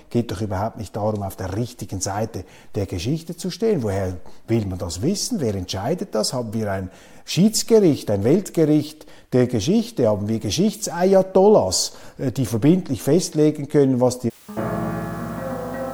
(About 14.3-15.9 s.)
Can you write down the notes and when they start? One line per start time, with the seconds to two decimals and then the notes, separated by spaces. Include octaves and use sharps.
14.49 G#3
14.57 B1 A2 E3 A3
15.19 A#3
15.38 C4
15.50 B3
15.74 C4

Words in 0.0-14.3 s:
Geht doch überhaupt nicht darum, auf der richtigen Seite der Geschichte zu stehen. Woher will man das wissen? Wer entscheidet das? Haben wir ein Schiedsgericht, ein Weltgericht der Geschichte, haben wir Geschichtsayatollahs, äh, die verbindlich festlegen können, was die